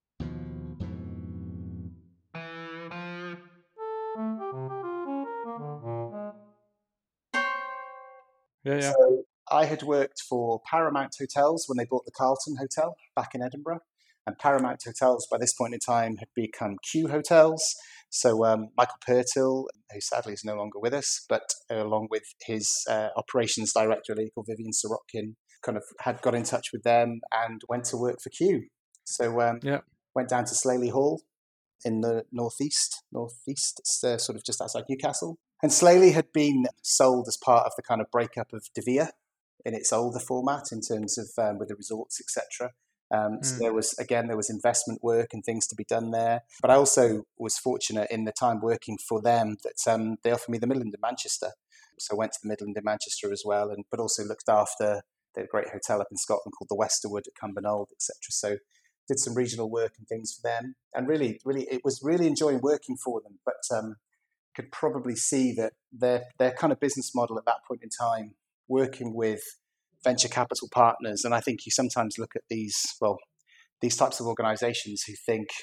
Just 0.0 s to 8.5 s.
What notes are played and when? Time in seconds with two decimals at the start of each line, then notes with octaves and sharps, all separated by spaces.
0.20 D#2 B2 F3
0.80 F2 G#2 B2 E3
2.35 E3
2.91 F3
3.79 A4
4.16 A3
4.39 G4
4.52 C3
4.69 G4
4.83 F4
5.06 C#4
5.25 A#4
5.46 A#3
5.58 D3
5.80 A#2
6.10 G#3
7.34 C5 C#5 G5 C6